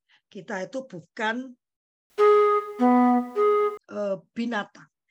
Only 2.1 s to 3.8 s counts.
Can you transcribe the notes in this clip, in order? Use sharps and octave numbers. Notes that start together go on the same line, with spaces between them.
G#4
B3
G#4